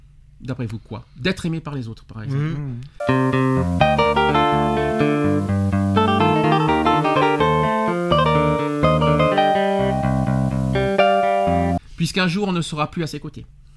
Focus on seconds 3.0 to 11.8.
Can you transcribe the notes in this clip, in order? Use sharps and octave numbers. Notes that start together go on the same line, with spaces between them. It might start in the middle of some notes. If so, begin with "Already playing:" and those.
Already playing: D5 F5
C3
C3
F2
D2 D#5 G5
A#4 D5
D2
G4 A#4
D3
F4 A4
D2
A3
D3
G2
G2
G2
A3 A4
G4
D#3 F4 A4
D#4
D#3 F4
G4
A4
D#2 G4 A#4
F4 A4
D3
D#4 G4
D3 C5
G4 A#4
D#2 A4 C5
A3
F3
D#2 D5
C5
A#4 D5
D3
D3
D#2 C5 D#5
A#4 D5
D3
C5 D#5
G3
D#5 G5
G3
C2
C2
C2
C2
G3
G3 D5 F5
G3
F2